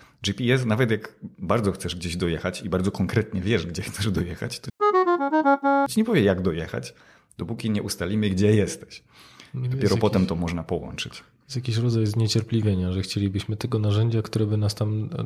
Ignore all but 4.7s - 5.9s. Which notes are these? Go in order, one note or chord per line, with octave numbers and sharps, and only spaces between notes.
G#4
F#4
F4
C#4
D#4
C#4
C#4